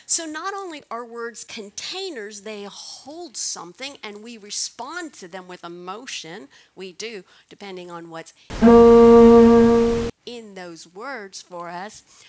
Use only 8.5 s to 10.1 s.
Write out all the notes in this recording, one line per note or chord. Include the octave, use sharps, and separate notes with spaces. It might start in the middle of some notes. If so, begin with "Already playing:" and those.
A#3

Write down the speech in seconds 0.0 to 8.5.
So not only are words containers, they hold something and we respond to them with emotion. We do, depending on what's